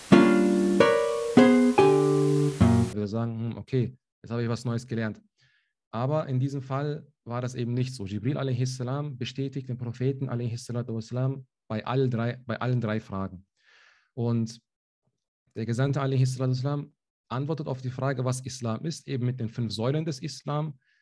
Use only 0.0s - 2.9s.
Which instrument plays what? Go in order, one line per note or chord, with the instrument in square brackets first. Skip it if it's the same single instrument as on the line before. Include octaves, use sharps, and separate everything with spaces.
[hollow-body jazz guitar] G3 A#3 C#4 D4 F4 F5
A#4 B4 C#5 D5
B3 G#4 C5
D3 G4 G#5
F#2 A#2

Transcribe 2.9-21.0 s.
er würde sagen, hm, okay, jetzt habe ich was Neues gelernt. Aber in diesem Fall war das eben nicht so. Jibril a.s. bestätigt den Propheten a.s. bei, bei allen drei Fragen. Und der Gesandte a.s. antwortet auf die Frage, was Islam ist, eben mit den fünf Säulen des Islam